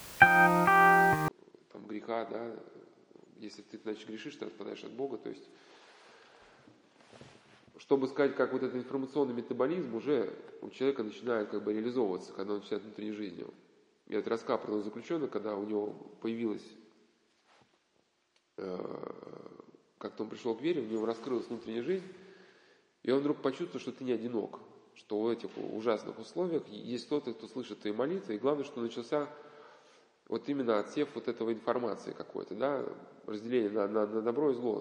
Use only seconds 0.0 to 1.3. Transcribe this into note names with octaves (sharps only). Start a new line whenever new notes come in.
F3 D#4 G5
G4
D#3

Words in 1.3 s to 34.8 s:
там, греха, да, если ты, значит, грешишь, ты отпадаешь от Бога, то есть чтобы сказать, как вот этот информационный метаболизм уже у человека начинает как бы реализовываться, когда он начинает внутренней жизнью. Я это рассказал про заключенного, когда у него появилась, э, как-то он пришел к вере, у него раскрылась внутренняя жизнь, и он вдруг почувствовал, что ты не одинок. что в этих ужасных условиях есть кто-то, кто слышит твои молитвы, и главное, что начался вот именно отсев вот этого информации какой-то, да, разделение на, на, на добро и зло.